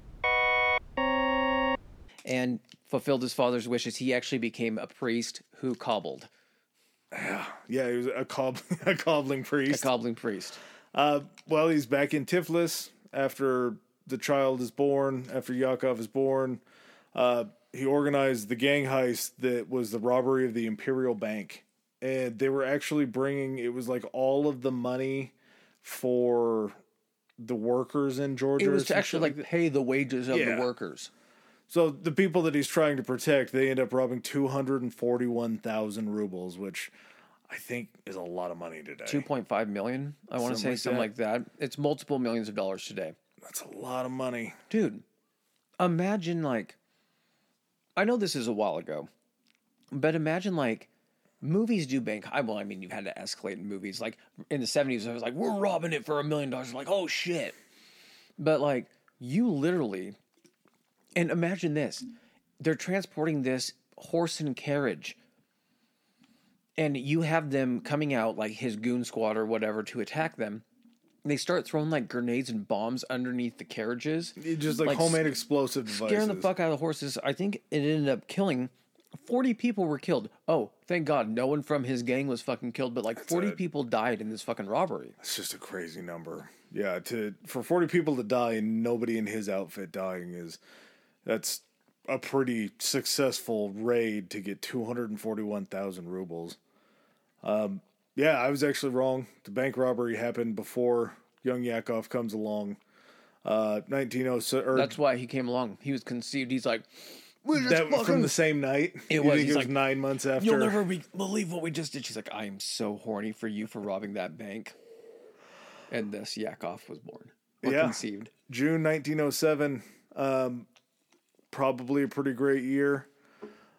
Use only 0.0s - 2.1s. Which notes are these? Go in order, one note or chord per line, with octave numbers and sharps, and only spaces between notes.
B4 D#5 F#5 C#6
C4 C#5 A#5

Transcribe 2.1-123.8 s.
and fulfilled his father's wishes. He actually became a priest who cobbled, yeah, yeah he was a, cob- a cobbling priest. a cobbling priest. Uh, well, he's back in Tiflis after the child is born, after Yakov is born. Uh, he organized the gang heist that was the robbery of the Imperial Bank. And they were actually bringing, it was like all of the money for the workers in Georgia. It was to actually like pay the wages of Yeah. the workers. So the people that he's trying to protect, they end up robbing 241,000 rubles, which I think is a lot of money today. 2.5 million, I want to say Something like something like that. It's multiple millions of dollars today. That's a lot of money. dude imagine like i know this is a while ago but imagine like movies do bank I, well i mean you've had to escalate in movies. Like in the 70s it was like we're robbing it for a million dollars. Like oh shit. But like you literally and imagine this. They're transporting this horse and carriage. And you have them coming out like his goon squad or whatever to attack them they start throwing like grenades and bombs underneath the carriages It just like, Like, homemade explosive devices. scaring the fuck out of the horses. I think it ended up killing 40 people were killed. Oh, thank God, no one from his gang was fucking killed, but like 40 it. people died in this fucking robbery. It's just a crazy number. Yeah, to for 40 people to die and nobody in his outfit dying is that's a pretty successful raid to get 241,000 rubles. Um yeah, I was actually wrong. The bank robbery happened before young Yakov comes along. Uh 1907 or That's why he came along. He was conceived. He's like, that fucking, from the same night. It was. it was like, 9 months after. You'll never be, believe what we just did. She's like, I am so horny for you for robbing that bank. And this Yakov was born or Yeah. conceived. June 1907, um, probably a pretty great year.